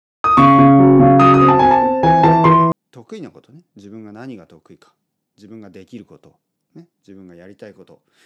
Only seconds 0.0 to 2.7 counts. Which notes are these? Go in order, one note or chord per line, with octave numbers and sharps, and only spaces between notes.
D#6
C#3 C#6
C#3
F#3
C#3
F#3 D#6
D#6
C4
A5
C4 G#5
A5
C4
E3 G#5
E3 A5
E3 C6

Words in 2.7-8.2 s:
得意なことね。自分が何が得意か。自分ができること。ね自分がやりたいこと。